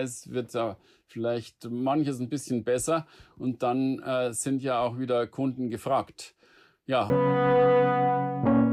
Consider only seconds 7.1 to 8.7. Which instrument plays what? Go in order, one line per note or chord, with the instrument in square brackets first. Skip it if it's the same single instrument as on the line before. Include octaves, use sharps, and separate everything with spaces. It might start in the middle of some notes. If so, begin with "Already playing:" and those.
Already playing: [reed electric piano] C#3 F#3 C#4 [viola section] B3
[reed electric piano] A#2 A#3 C#4